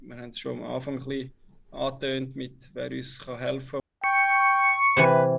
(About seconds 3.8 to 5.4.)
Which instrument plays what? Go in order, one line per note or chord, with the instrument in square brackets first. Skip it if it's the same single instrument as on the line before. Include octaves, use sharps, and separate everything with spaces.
[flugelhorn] G5 [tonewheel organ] C#6
[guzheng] C3 E3 G#5 [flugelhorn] B4